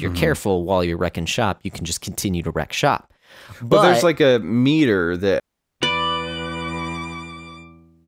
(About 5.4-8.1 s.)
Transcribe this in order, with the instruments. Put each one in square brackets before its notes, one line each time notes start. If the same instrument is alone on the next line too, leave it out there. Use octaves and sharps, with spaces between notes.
[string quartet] E2 D6 [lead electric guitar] B4 [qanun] D5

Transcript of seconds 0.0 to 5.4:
you're Mhm. careful while you're wrecking shop, you can just continue to wreck shop. But there's like a meter that